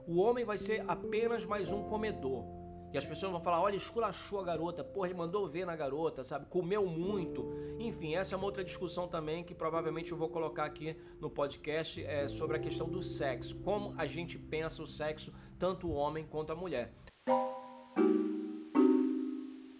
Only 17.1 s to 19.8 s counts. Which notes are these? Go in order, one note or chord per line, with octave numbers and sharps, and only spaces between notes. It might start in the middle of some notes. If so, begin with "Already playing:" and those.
B3 C5 D#5 G5 A#5 B5
G#3 A#3 D#4 E4 F#4 G4
C4 D4 D#4 F#4 G4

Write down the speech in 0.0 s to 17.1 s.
O homem vai ser apenas mais um comedor. E as pessoas vão falar: olha, esculachou a garota, porra, ele mandou ver na garota, sabe? Comeu muito. Enfim, essa é uma outra discussão também que provavelmente eu vou colocar aqui no podcast é, sobre a questão do sexo. Como a gente pensa o sexo, tanto o homem quanto a mulher.